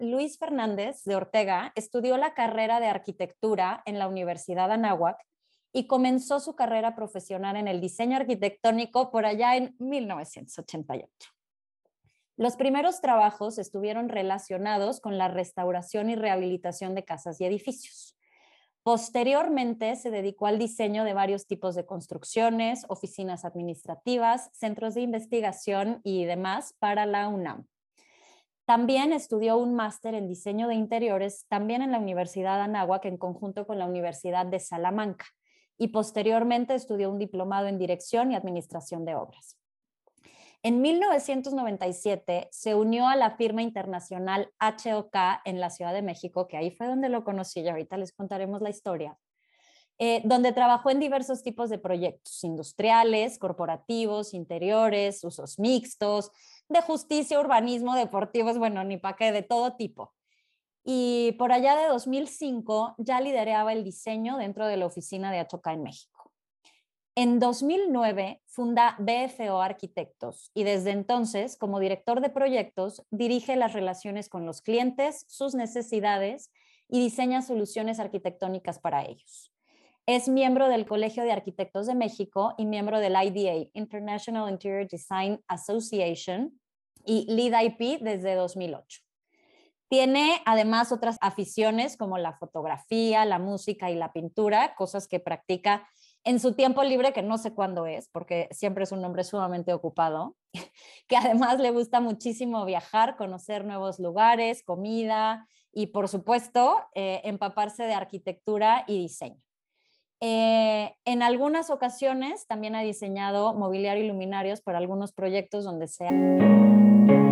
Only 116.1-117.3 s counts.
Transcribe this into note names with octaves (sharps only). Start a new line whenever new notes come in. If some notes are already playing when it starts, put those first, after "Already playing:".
Already playing: F#3 C#4 G#4 C#5
A#2 G#3 D#4 A#4 C#5
C#3 G#3 C#4 G#4 C#5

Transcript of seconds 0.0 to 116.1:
Luis Fernández de Ortega estudió la carrera de arquitectura en la Universidad Anáhuac y comenzó su carrera profesional en el diseño arquitectónico por allá en 1988. Los primeros trabajos estuvieron relacionados con la restauración y rehabilitación de casas y edificios. Posteriormente se dedicó al diseño de varios tipos de construcciones, oficinas administrativas, centros de investigación y demás para la UNAM. También estudió un máster en diseño de interiores, también en la Universidad Anáhuac, en conjunto con la Universidad de Salamanca, y posteriormente estudió un diplomado en dirección y administración de obras. En 1997 se unió a la firma internacional HOK en la Ciudad de México, que ahí fue donde lo conocí y ahorita les contaremos la historia, eh, donde trabajó en diversos tipos de proyectos industriales, corporativos, interiores, usos mixtos, de justicia, urbanismo, deportivos, bueno, ni para qué, de todo tipo. Y por allá de 2005 ya lideraba el diseño dentro de la oficina de HOK en México. En 2009 funda BFO Arquitectos y desde entonces, como director de proyectos, dirige las relaciones con los clientes, sus necesidades y diseña soluciones arquitectónicas para ellos. Es miembro del Colegio de Arquitectos de México y miembro del IDA, International Interior Design Association, y Lead IP desde 2008. Tiene además otras aficiones como la fotografía, la música y la pintura, cosas que practica en su tiempo libre, que no sé cuándo es, porque siempre es un hombre sumamente ocupado, que además le gusta muchísimo viajar, conocer nuevos lugares, comida y, por supuesto, eh, empaparse de arquitectura y diseño. Eh, en algunas ocasiones también ha diseñado mobiliario y luminarios para algunos proyectos donde se